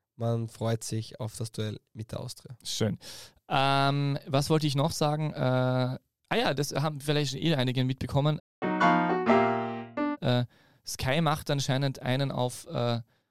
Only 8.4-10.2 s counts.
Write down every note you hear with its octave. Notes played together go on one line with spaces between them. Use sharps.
F#3 D#4 F#4
F3 D#4 F5 B5 C#6 F#6
F#4
A#2 A#3 G4 E5 F5
D4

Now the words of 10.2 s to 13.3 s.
Äh, Sky macht anscheinend einen auf äh,